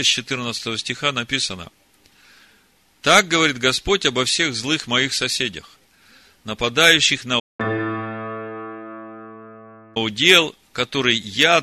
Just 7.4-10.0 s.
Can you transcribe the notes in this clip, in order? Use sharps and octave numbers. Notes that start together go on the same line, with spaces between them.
A2 A6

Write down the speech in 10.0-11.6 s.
удел, который я